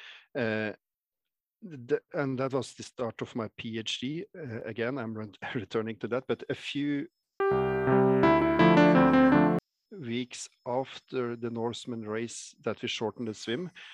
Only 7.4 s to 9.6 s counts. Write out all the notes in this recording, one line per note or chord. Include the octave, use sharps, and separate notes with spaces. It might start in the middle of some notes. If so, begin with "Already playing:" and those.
Already playing: G4
C2
C3 G3
D2 E4
E4
D3 F3 A3 E4
D4
D2 C4
C4
D3 F3 A3 D4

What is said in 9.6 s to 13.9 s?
weeks after the Norseman race that we shortened the swim,